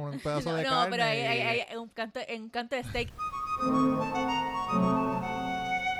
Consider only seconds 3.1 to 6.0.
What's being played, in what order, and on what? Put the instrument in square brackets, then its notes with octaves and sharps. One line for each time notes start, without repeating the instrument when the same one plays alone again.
[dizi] D#6
C#6
D#6
[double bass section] D#3 A3 C4 [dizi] D#6
[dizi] C#6
A5
F#5
A#5
C#6
[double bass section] C3 F#3 A3 C4 [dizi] D#6
[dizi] C#6
A5
A5
F#5